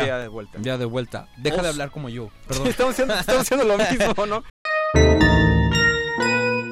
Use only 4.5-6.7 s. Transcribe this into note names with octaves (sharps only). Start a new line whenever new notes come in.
D#5
D#2 C3 A3 D#4 B6
A1 D2 D#3 A#5 A6
A#4 A#5 A#6
A#2 B4 D#7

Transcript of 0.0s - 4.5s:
día de vuelta. Ya de vuelta. Deja Os- de hablar como yo. Perdón. estamos, haciendo, estamos haciendo lo mismo, ¿no?